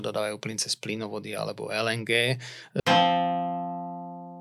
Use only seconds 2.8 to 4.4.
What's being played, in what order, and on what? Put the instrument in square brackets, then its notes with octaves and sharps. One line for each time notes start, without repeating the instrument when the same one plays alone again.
[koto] F3 C4